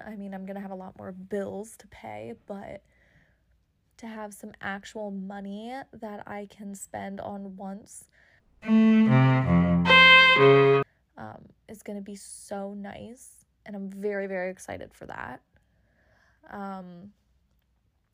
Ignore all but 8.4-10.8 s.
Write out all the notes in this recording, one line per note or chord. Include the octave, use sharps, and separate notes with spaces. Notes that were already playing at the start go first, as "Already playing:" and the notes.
A3
C3
F2
C5
C#3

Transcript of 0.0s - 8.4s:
I mean, I'm gonna have a lot more bills to pay, but to have some actual money that I can spend on once